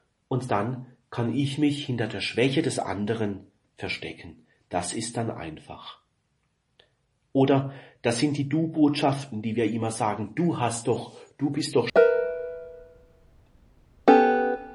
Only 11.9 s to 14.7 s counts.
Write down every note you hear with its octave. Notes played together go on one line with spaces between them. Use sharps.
A#4 B4 E5
B3 C#4 G4 A4